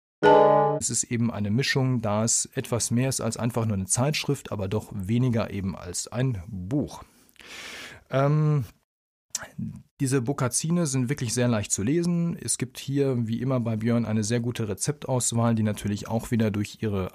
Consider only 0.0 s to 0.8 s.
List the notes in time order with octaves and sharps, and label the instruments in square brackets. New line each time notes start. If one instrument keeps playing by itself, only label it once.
[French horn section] D3 G#3 [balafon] G#4 B4 A5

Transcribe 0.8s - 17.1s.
es ist eben eine Mischung, da es etwas mehr ist als einfach nur eine Zeitschrift, aber doch weniger eben als ein Buch. Ähm, diese Bokazine sind wirklich sehr leicht zu lesen. Es gibt hier, wie immer bei Björn, eine sehr gute Rezeptauswahl, die natürlich auch wieder durch ihre